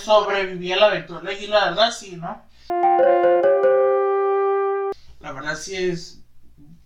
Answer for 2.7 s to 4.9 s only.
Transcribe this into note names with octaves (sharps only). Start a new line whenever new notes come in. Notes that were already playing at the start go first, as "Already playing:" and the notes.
Already playing: F4
G5
C5
F4 C#5
C5
G4 C#5
C5